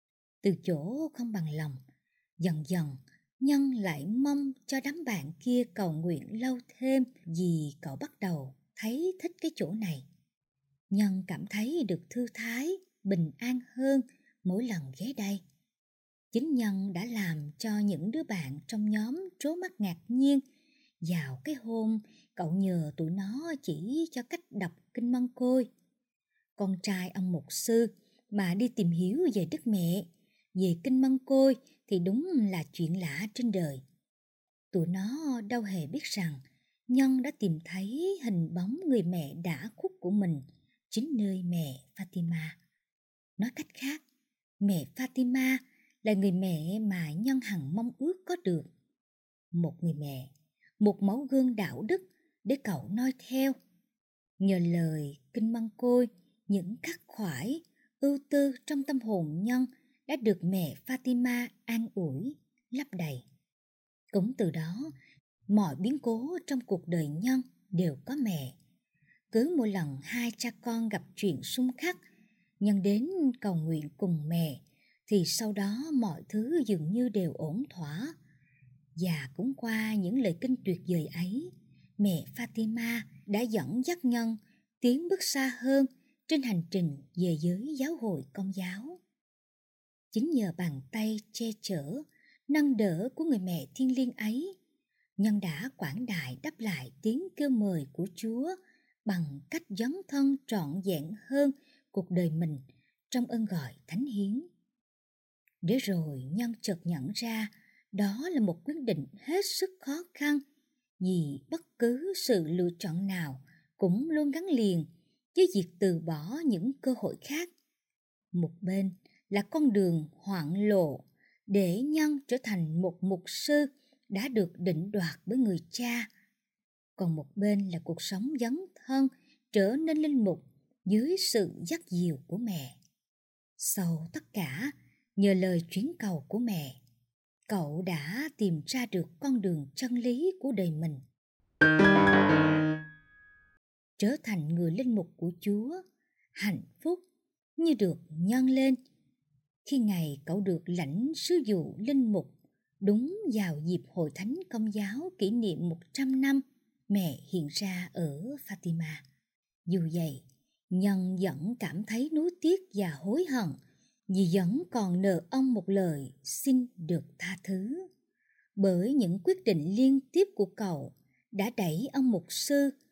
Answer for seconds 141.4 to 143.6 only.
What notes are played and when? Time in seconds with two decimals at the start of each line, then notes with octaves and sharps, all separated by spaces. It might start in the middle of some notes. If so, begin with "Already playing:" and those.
141.61 D#3 G6
141.79 G3
141.84 G#6
141.95 G2
142.07 G#6
142.13 G1
142.29 D#3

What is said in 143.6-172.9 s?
trở thành người linh mục của Chúa, hạnh phúc như được nhân lên khi ngày cậu được lãnh sứ dụ linh mục đúng vào dịp hội thánh công giáo kỷ niệm 100 năm mẹ hiện ra ở Fatima. Dù vậy, nhân vẫn cảm thấy nuối tiếc và hối hận vì vẫn còn nợ ông một lời xin được tha thứ. Bởi những quyết định liên tiếp của cậu đã đẩy ông mục sư